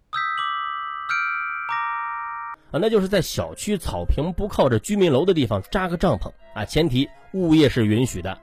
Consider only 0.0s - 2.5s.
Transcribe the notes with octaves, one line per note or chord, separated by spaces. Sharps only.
D#6 E6 G6 B6
D6 F#7
E6 F6 G6 C#7 D7
A#5 D6 A#6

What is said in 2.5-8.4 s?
啊，那就是在小区草坪不靠着居民楼的地方扎个帐篷啊，前提物业是允许的。